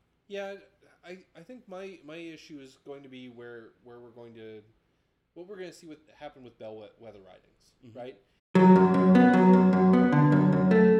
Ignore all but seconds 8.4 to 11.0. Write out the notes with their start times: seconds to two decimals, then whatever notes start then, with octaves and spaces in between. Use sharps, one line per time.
8.55 F#3
8.76 F#2
8.94 F#2
9.15 B3
9.33 F#3
9.53 F#2
9.73 F#2
9.93 B3
10.12 D3
10.32 F#2
10.53 F#2
10.71 A3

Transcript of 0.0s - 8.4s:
Yeah, I, I think my, my issue is going to be where where we're going to what we're going to see what happen with bellwether ridings, right?